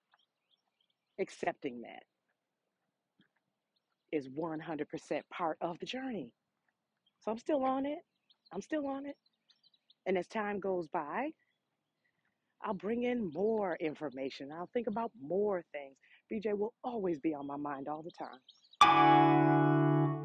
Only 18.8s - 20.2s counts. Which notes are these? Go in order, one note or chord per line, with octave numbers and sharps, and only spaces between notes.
D3 E4 F#4 G#5 D6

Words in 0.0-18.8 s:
Accepting that is 100% part of the journey. So I'm still on it. I'm still on it. And as time goes by, I'll bring in more information. I'll think about more things. BJ will always be on my mind all the time,